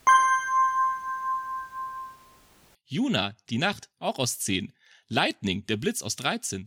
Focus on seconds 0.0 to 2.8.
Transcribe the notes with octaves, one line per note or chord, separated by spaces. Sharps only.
C6 G6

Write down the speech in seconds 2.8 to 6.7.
Yuna, die Nacht, auch aus 10. Lightning, der Blitz aus 13.